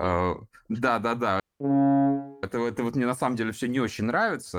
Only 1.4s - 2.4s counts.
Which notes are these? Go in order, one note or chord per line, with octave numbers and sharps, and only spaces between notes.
C#3